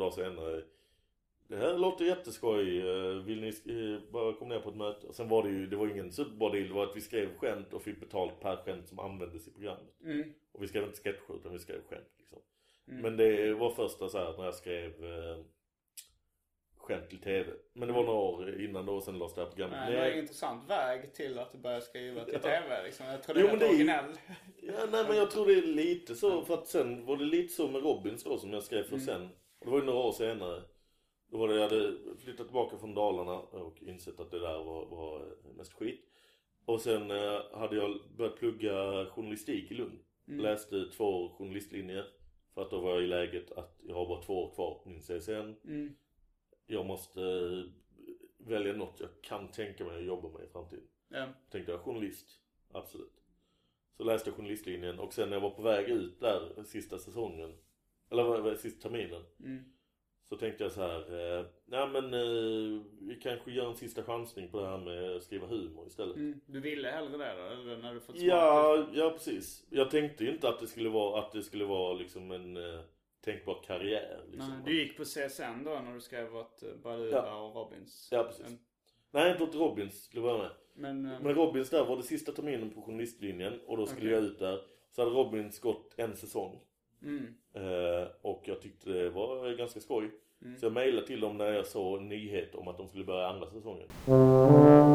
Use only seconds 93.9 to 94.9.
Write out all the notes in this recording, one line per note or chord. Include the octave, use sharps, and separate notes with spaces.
C3
D3